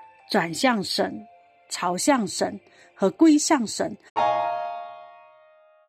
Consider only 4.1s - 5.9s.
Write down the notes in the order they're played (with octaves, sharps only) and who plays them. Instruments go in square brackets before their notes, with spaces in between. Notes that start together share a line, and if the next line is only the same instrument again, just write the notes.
[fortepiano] D#5 F5 G#5 A#5 C#6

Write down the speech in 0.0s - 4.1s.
转向神。朝向神和归向神